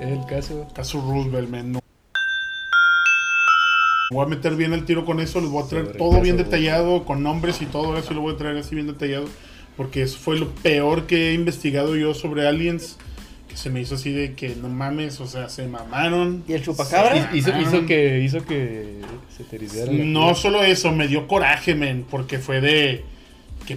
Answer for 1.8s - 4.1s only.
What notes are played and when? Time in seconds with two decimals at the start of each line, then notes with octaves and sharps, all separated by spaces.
2.15 G6
2.73 F6
3.06 E7
3.48 E6